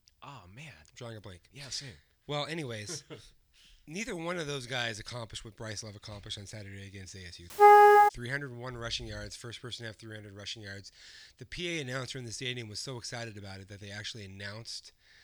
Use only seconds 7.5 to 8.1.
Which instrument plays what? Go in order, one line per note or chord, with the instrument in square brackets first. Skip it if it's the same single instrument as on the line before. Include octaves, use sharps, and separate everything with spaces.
[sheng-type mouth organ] G#4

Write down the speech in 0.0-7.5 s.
Oh man. drawing a blank. Yeah, same. Well, anyways, neither one of those guys accomplished what Bryce Love accomplished on Saturday against ASU.